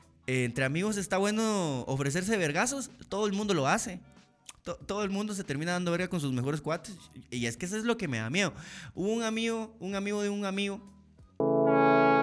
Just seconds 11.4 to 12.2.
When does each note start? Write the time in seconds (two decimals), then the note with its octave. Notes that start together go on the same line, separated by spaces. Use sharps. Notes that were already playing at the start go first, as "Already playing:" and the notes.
Already playing: C#3 E3 A3
11.65 C#4